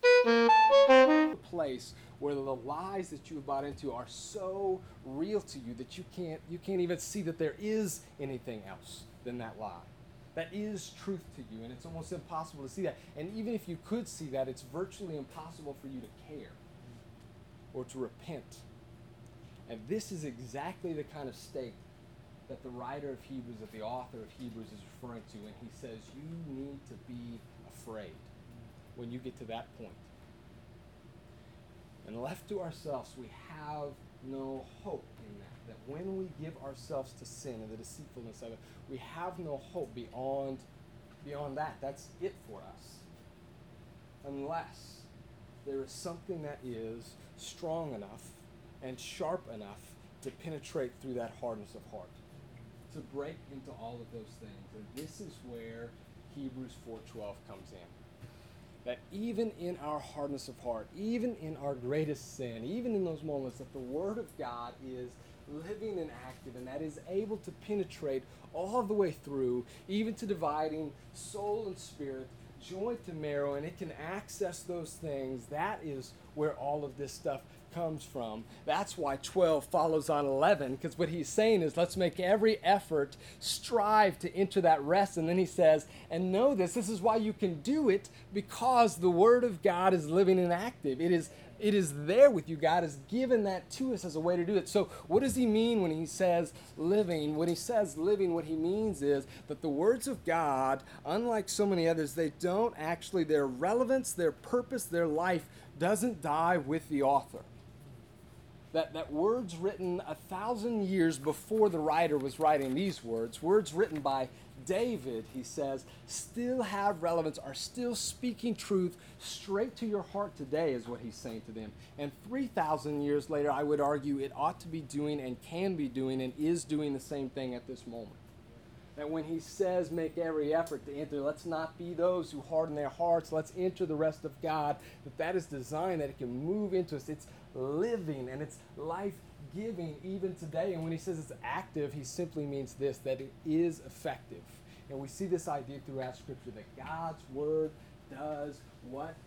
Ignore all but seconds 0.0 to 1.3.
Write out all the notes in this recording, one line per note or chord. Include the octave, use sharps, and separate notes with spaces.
B4
A#3
A5
C#5
C4
D#4